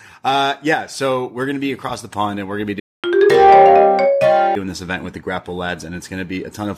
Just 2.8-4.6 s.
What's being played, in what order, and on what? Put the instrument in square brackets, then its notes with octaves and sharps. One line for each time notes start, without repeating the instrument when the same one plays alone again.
[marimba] F4
G4
G#4
[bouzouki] G3 C4 G4 [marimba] A#4
[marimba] D#5
C#5
F5
D#5
C#5
[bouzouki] G3 C#4 F4 [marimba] D#5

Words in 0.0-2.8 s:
Uh, yeah, so we're going to be across the pond and we're going to be